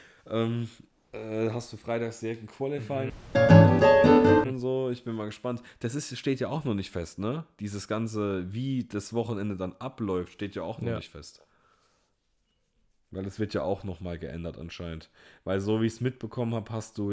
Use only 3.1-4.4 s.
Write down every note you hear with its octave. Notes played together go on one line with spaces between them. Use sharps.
A#2 C#5 F5
G#2 E3 C#4 D4 C#5
B3 G4
G#4 C#5 D#5 F#5 A5
B3 D4 A4
D4 D#4 C5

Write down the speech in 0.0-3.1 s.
ähm, äh, hast du freitags direkt ein Qualifying